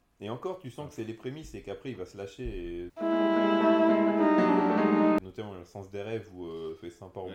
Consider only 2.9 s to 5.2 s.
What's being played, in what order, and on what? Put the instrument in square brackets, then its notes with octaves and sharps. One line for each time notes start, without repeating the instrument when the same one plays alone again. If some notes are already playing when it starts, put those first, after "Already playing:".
[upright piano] G#3 [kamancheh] E4
[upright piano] G#3
G3
G#3
G3
A3
G#3
G#3
[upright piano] G3 [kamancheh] D#4
[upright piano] F#3
[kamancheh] D4
[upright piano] G3
A3
[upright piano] G#3 [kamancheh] D#4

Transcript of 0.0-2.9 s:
Et encore, tu sens que c'est les prémices et qu'après il va se lâcher, et